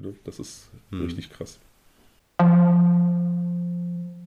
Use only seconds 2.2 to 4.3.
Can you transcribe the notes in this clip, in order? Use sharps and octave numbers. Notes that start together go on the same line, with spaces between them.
F3